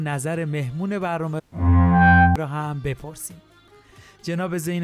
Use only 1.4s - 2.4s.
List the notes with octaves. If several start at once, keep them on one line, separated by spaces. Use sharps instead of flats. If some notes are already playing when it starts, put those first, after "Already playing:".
F2
G5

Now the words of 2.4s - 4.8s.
رو هم بپرسیم. جناب زین